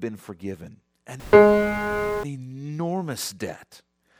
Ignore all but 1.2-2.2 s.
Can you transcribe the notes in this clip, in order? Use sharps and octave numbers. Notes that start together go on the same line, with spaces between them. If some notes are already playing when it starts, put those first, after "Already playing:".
G#3